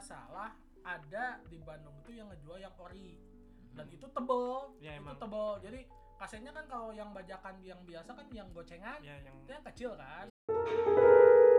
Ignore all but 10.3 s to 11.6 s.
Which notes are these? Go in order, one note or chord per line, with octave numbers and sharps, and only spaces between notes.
A4
A#4
A4
G#4
B4
A#4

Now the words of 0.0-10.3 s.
salah ada di Bandung itu yang ngejual yang ori dan itu tebel. Ya, itu emang. tebel. Jadi kasetnya kan kalau yang bajakan yang biasa kan yang gocengan ya yang itu yang kecil kan.